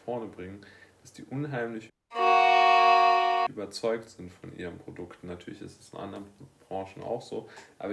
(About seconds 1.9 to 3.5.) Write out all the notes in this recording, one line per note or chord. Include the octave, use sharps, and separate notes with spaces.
A#3 F#4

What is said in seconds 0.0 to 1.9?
vorne bringen, dass die unheimlich